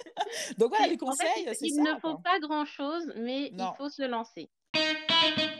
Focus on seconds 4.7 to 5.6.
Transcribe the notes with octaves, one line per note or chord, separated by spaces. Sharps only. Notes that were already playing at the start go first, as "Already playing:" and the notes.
D#4
E4
D#4
D#4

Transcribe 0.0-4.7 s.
Donc voilà, les en fait, conseils, il, c'est il ça. ne faut quoi. pas grand-chose, mais Non. il faut se lancer.